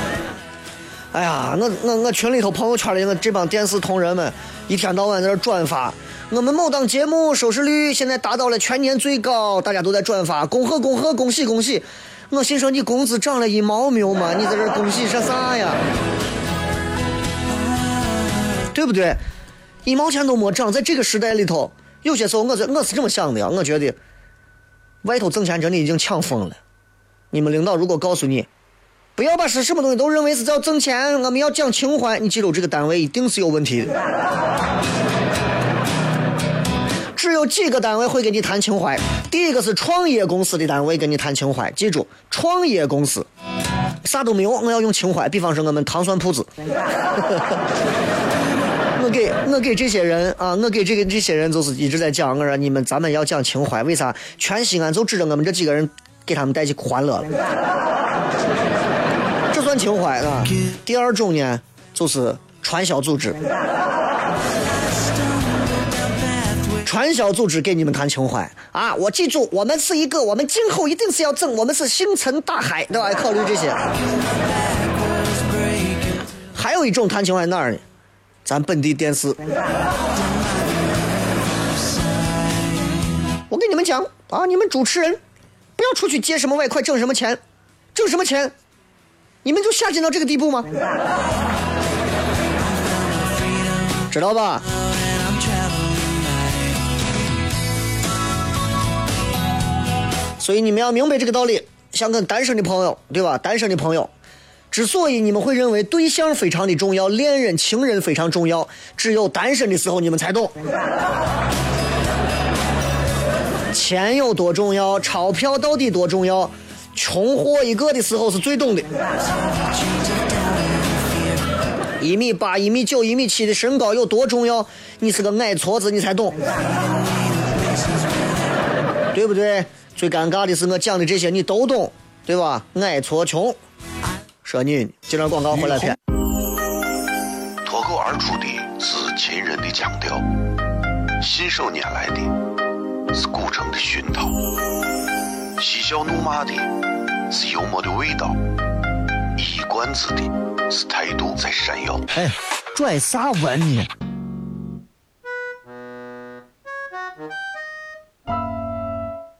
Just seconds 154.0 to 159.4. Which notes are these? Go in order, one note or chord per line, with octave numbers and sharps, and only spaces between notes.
C#2 F#3 A#3
B4
B2
C#5
F#4
D#3
G5
D#5
E1 G2 A#3 C#4 E5 F5 B5 E6